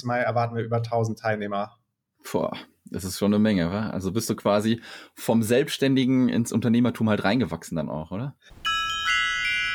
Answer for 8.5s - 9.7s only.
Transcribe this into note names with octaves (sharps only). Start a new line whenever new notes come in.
E6 G#6 D#7 F#7
G7
E6 F#6 B6 C7 F7
D7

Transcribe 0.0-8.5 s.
Mai, erwarten wir über 1000 Teilnehmer Boah, das ist schon eine Menge, wa? Also bist du quasi vom Selbstständigen ins Unternehmertum halt reingewachsen dann auch, oder?